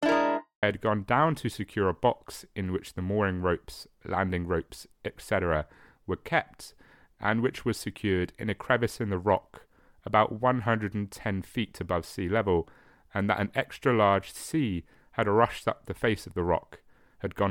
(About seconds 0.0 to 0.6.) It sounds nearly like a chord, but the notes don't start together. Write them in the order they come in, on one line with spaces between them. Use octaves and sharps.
D4 E4 A#4 G#3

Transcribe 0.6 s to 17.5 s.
had gone down to secure a box in which the mooring ropes, landing ropes, etc., were kept, and which was secured in a crevice in the rock about 110 feet above sea level, and that an extra large sea had rushed up the face of the rock, had gone